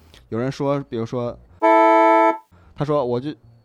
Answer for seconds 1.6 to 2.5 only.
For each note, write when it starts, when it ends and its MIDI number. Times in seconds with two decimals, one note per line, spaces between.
1.63 2.30 64
1.63 2.30 69